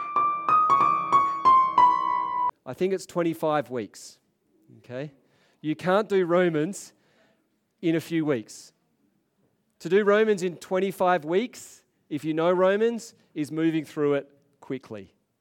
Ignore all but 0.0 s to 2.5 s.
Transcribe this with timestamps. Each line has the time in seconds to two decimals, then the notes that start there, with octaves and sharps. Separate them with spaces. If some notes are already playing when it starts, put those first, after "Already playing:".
Already playing: D6
0.16 D6
0.49 D#6
0.70 C#6
0.81 D6
1.13 C#6
1.45 C6
1.78 B5